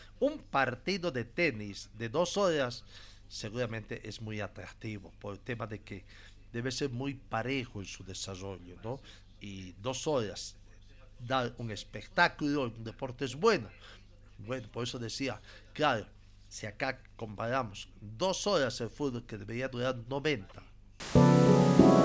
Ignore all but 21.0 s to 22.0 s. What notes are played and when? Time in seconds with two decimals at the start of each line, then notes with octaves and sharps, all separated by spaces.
21.15 C#3 F3 B3 A4 B4 D5
21.46 F#3 G#4
21.79 G3 G#3 C4 C#4 E4 F#4